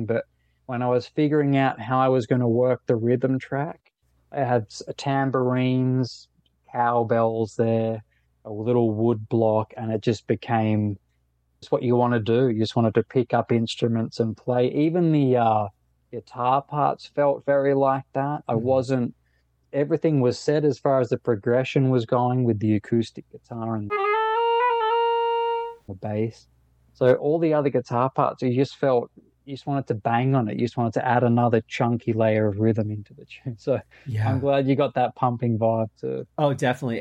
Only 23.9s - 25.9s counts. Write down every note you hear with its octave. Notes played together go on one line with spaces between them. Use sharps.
G#4
G4
G#4
A4
A#4
B4
A#4
A4
A#4